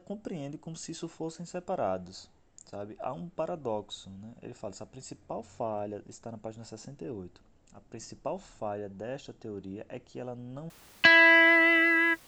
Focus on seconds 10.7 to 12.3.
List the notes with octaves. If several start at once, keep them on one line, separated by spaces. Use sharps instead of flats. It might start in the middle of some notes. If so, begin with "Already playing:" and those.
E4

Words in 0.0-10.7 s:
compreendem como se isso fossem separados, sabe? Há um paradoxo, né? Ele fala, essa principal falha está na página 68 a principal falha desta teoria é que ela não